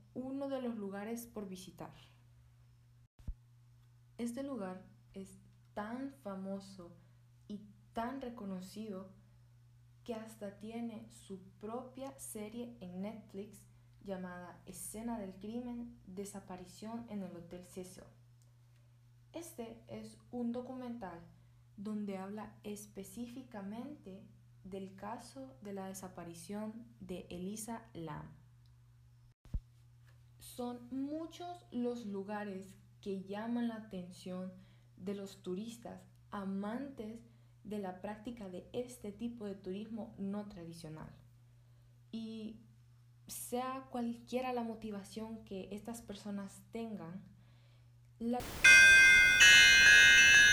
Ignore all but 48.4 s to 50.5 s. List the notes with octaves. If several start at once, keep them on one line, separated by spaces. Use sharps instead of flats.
F#6 G6 C7 D#7
F#6 G#6 A#6 E7 F#7
G#6
E7
G#6